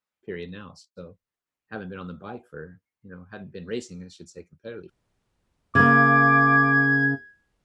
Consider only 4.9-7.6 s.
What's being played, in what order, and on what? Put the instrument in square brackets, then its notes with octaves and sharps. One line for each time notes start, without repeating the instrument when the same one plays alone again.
[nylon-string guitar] C#3 A#3 [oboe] D6 [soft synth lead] G#6